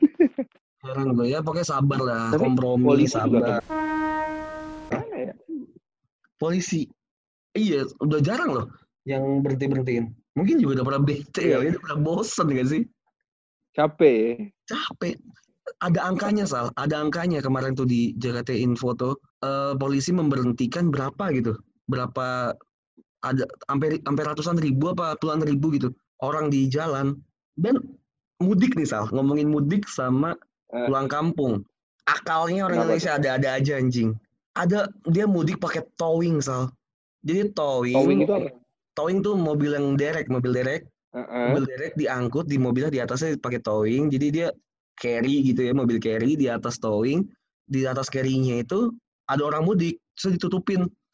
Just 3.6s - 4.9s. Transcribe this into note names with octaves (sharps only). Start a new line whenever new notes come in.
D#4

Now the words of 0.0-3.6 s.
Heran gue ya, pokoknya sabar lah, Tapi kompromi, polisi sabar.